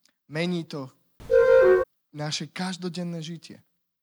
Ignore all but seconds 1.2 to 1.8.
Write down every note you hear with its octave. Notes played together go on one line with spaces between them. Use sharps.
A#4 C5
A#4
F#4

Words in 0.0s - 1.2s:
Mení to